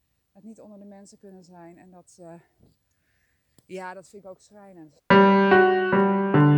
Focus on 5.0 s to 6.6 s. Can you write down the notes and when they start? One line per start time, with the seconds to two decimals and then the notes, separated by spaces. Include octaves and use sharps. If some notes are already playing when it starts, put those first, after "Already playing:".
5.10 G3
5.51 F#4
5.92 G3
6.34 D3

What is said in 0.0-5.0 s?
Het niet onder de mensen kunnen zijn. En dat, uh, ja, dat vind ik ook schrijnend.